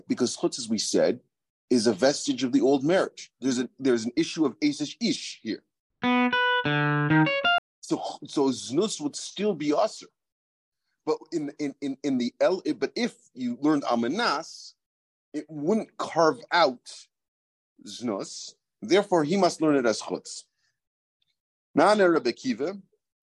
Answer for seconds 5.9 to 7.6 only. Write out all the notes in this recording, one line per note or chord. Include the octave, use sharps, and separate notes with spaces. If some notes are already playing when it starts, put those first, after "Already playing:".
B3
B4
D3
D#3
C#5
F5